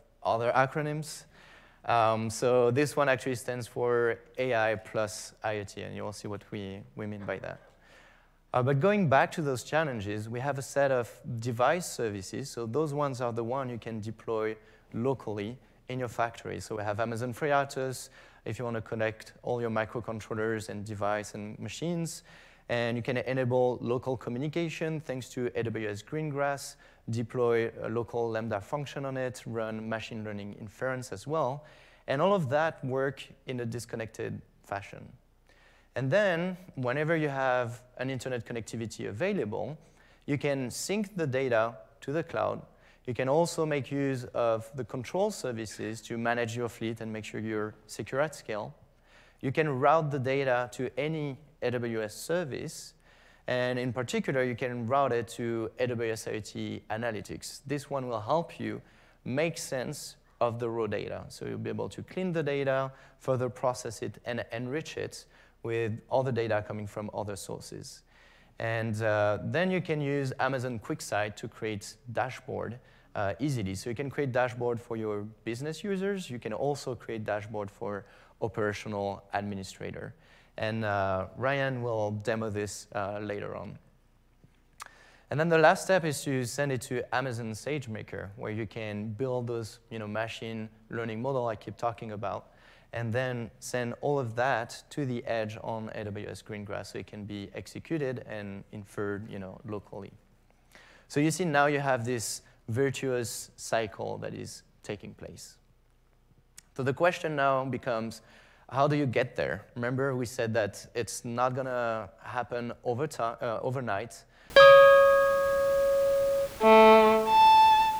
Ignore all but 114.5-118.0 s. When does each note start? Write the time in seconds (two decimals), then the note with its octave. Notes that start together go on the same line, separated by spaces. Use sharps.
114.56 C#5 D#6
116.62 A3
117.29 A5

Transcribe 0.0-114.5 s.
other acronyms. Um, so this one actually stands for AI plus IoT, and you'll see what we, we mean by that. Uh, but going back to those challenges, we have a set of device services. So those ones are the one you can deploy locally in your factory. So we have Amazon FreeRTOS if you want to connect all your microcontrollers and device and machines. And you can enable local communication thanks to AWS Greengrass, deploy a local Lambda function on it, run machine learning inference as well. And all of that work in a disconnected fashion. And then, whenever you have an internet connectivity available, you can sync the data to the cloud. You can also make use of the control services to manage your fleet and make sure you're secure at scale. You can route the data to any AWS service. And in particular, you can route it to AWS IoT Analytics. This one will help you make sense of the raw data. So you'll be able to clean the data, further process it, and enrich it with all the data coming from other sources. And uh, then you can use Amazon QuickSight to create dashboard uh, easily. So you can create dashboard for your business users. You can also create dashboard for operational administrator. And uh, Ryan will demo this uh, later on. And then the last step is to send it to Amazon SageMaker, where you can build those you know, machine learning model I keep talking about and then send all of that to the edge on AWS Greengrass so it can be executed and inferred you know, locally. So you see now you have this virtuous cycle that is taking place. So the question now becomes, how do you get there? Remember, we said that it's not going to happen over uh, overnight.